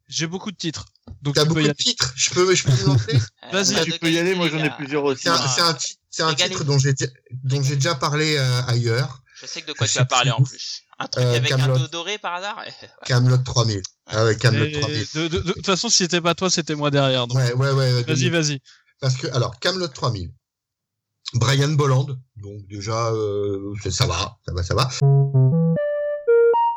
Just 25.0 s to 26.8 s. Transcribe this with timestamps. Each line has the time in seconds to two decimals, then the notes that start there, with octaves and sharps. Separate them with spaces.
25.01 C#3
25.34 C3
25.52 E3
25.76 D5
26.27 A#4
26.54 A#5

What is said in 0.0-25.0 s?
J'ai beaucoup de titres. Donc T'as tu peux beaucoup y de aller. titres. Je peux, je peux me lancer. Euh, Vas-y, tu peux y aller, moi j'en ai plusieurs aussi. C'est un, c'est un, titre, c'est un Régalez. titre dont j'ai, déjà- dont j'ai déjà parlé euh, ailleurs. Je sais que de quoi tu parler plus. en plus. Un truc Euh, avec un dos doré par hasard Camelot 3000. Ah ouais, Camelot Et 3000. de, de- de- de toute façon, si c'était pas toi, c'était moi derrière. Donc, Ouais, ouais, ouais. vas-y, vas-y. Parce que, alors, Camelot 3000. Brian Bolland, donc déjà euh, ça- va, ça va, ça va.